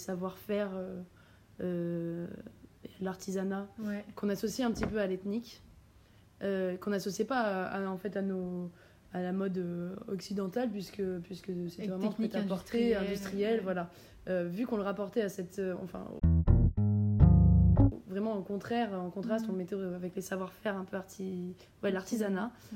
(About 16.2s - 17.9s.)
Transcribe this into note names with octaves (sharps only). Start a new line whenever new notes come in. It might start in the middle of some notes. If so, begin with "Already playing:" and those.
E2
F1 E2 A#2
G#2
C#2 G2 D3 F3
E1 G#2 C#4